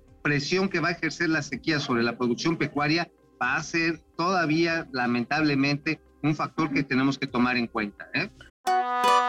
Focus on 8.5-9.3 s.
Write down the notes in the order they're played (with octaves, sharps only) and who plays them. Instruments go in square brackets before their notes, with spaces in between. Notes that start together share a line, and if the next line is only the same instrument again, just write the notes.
[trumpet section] B3 [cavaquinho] F#4
[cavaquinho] B4 D5